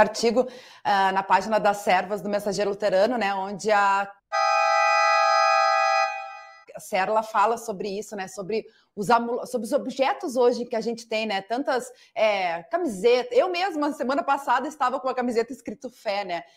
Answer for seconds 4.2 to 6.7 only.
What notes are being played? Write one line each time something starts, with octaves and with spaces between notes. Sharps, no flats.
E5 G5 G#5 D#6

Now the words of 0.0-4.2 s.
artigo uh, na página das servas do Mensageiro Luterano, né, onde a